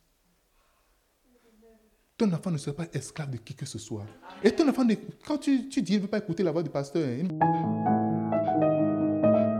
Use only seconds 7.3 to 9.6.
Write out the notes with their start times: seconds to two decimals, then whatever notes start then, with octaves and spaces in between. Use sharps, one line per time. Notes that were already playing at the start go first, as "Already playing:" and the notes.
Already playing: D#3
7.40 E3 G#5
7.64 A2
7.86 A2 F#5
8.09 E3
8.32 G#2 E5
8.47 F#5
8.55 D#3
8.62 D#5
8.78 G#2
9.00 G#2
9.23 A2 D#5
9.34 E5